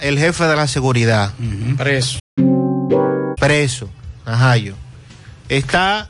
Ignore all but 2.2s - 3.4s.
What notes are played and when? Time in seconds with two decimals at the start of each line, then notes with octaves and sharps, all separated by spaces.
2.38 C#3 F#3 C4 C#4
2.90 D#4 G4 A#4 B4 C#5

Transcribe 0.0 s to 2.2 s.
el jefe de la seguridad Preso.